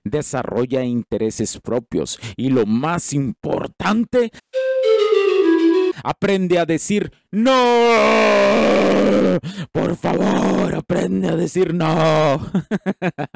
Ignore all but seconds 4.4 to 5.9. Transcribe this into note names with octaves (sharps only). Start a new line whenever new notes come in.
C5
A4
G#4
G4
F#4
E4
E4
F#4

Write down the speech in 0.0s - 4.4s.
desarrolla intereses propios y lo más importante,